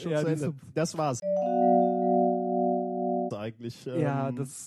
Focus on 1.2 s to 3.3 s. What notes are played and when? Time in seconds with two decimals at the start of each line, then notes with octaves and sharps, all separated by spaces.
1.22 F#3 D5
1.37 F#5
1.42 B3 F#4 F5
1.62 F#3
1.82 B3 F#4
2.02 F#3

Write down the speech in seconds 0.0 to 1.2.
schon ja, zu die Ende. Das war's